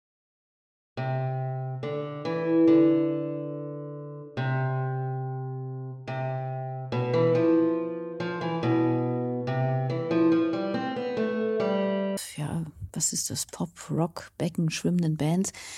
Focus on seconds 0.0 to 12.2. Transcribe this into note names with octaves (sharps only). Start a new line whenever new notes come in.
C3
D3
E3
D3
C3
C3
B2
E3
F3
F3
E3
B2
C3
E3
F3
F3
G3
C4
B3
A3
G3